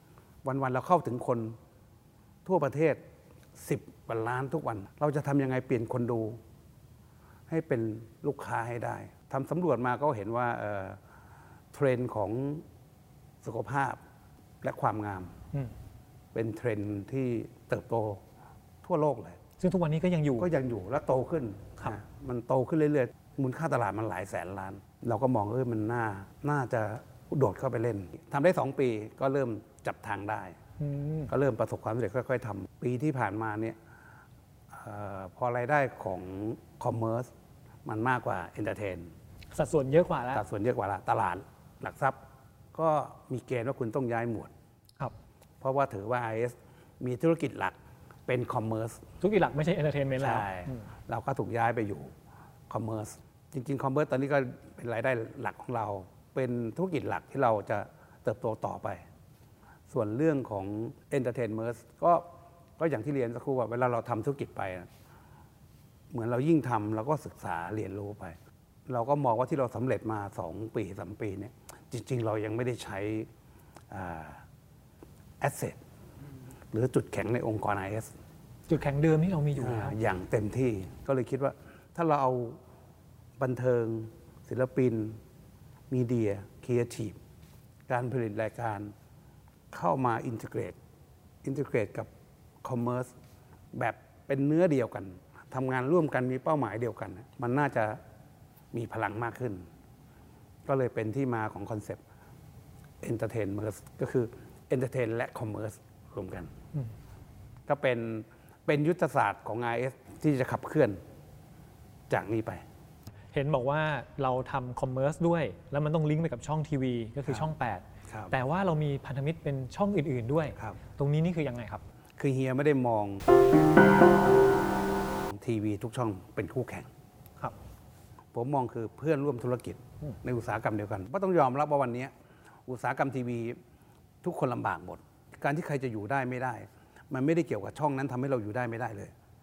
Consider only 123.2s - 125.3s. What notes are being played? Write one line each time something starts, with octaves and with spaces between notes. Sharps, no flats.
C3 F4
D#3
C2
C2 F4
C3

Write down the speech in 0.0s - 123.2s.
วันๆเราเข้าถึงคนทั่วประเทศสิบกว่าล้านทุกวัน เราจะทำยังไงเปลี่ยนคนดูให้เป็นลูกค้าให้ได้ทำสำรวจมาก็เห็นว่าเเทรนด์ของสุขภาพและความงามเป็นเทรนด์ที่เติบโตทั่วโลกเลย ซึ่งทุกวันนี้ก็ยังอยู่ก็ยังอยู่และโตขึ้นครับนะมันโตขึ้นเรื่อยๆ มูลค่าตลาดมันหลายแสนล้านเราก็มองเออมันน่าน่าจะโดดเข้าไปเล่น ทำได้ 2 ปี ก็เริ่มจับทางได้อืมก็เริ่มประสบความสำเร็จค่อยๆทำปีที่ผ่านมาเนี่ยเออพอรายได้ของ commerce มันมากกว่า entertain สัดส่วนเยอะกว่าแล้วสัดส่วนเยอะกว่าละตลาดหลักทรัพย์ก็มีเกณฑ์ว่าคุณต้องย้ายหมวดครับเพ ราะว่าถือว่า RS มีธุรกิจหลัก เป็น commerce ธุรกิจหลักไม่ใช่ entertainment แล้วใช่ เราก็ถูกย้ายไปอยู่ commerce จริงๆ commerce ตอนนี้ก็ เป็นรายได้หลักของเราเป็นธุรกิจหลักที่เราจะเติบโตต่อไปส่วนเรื่องของ entertainmerce ก็ ก็อย่างที่เรียนสักครู่ว่าเวลาเราทำธุรกิจไปนะเหมือนเรายิ่งทำเราก็ศึกษาเรียนรู้ไปเราก็มองว่าที่เราสำเร็จมาสองปีสามปีเนี่ยจริง ๆ เรายังไม่ได้ใช้ asset หรือจุดแข็งในองค์กร RS จุดแข็งเดิมที่เรามีอยู่แล้วอ่าอย่างเต็มที่ก็เลยคิดว่าถ้าเราเอาบันเทิงศิลปิน media creative การผลิตรายการ เข้ามา integrate integrate กับ commerce แบบเป็นเนื้อเดียวกันทำงานร่วมกันมีเป้าหมายเดียวกันมันน่าจะมีพลังมากขึ้นก็เลยเป็นที่มาของคอนเซปต์ entertain merge ก็คือ entertain และ commerce รวมกันก็เป็น เป็นยุทธศาสตร์ของ RS ที่จะขับเคลื่อน จากนี้ไปเห็นบอกว่า เราทำ commerce ด้วย แล้วมันต้องลิงก์ไปกับช่องทีวีก็คือช่องค รับ8แต่ว่าเรามีพันธมิตรเป็นช่องอื่น ๆ ด้วยครับตรงนี้นี่คือยังไงครับ คือเฮียไม่ได้มอง